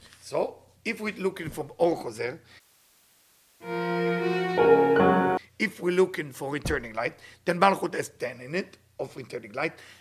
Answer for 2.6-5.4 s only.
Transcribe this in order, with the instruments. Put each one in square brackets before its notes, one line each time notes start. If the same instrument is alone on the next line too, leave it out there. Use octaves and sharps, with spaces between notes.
[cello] F3 A#4
F#4
[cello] C#3 [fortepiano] A#4 G#5
[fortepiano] F#3 F#6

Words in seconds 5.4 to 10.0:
if we're looking for returning light, then מלכות has 10 in it, of returning light.